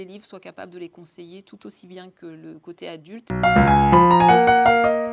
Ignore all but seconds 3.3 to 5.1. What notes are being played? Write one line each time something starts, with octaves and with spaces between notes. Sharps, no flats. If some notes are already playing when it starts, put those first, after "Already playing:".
Already playing: B1
F5
C#2
G#5
F3 B5
A#5
G#5
A#3 F#5
F#5
A#3 F5
D#5